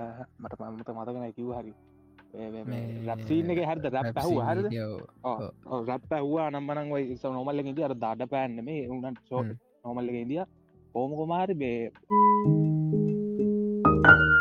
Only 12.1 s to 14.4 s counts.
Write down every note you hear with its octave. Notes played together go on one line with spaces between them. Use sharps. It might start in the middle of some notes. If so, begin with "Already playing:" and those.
Already playing: G#3 B5
D#3
G#3
G#3
D#2 D#6
F#6
F6